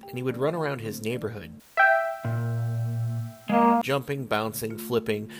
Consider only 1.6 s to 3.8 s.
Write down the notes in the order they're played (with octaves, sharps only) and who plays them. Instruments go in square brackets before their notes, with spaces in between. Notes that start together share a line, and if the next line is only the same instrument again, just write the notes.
[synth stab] E5 G5
[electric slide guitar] A#2
[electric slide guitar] G#3 D#5 [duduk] A#3